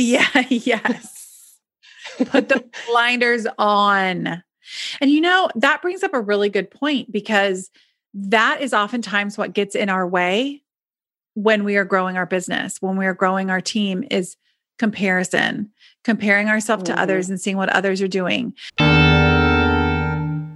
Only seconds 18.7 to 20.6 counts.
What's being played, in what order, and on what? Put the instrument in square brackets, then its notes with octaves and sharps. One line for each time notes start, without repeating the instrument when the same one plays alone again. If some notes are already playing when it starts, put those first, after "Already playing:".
[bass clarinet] E2 [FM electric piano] D#3 A#3 D4 [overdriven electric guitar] A4 [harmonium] A#4 G5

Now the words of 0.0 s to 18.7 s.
Yeah, yes. put the blinders on. And you know, that brings up a really good point because that is oftentimes what gets in our way when we are growing our business, when we are growing our team is comparison, comparing ourselves mm-hmm. to others and seeing what others are doing.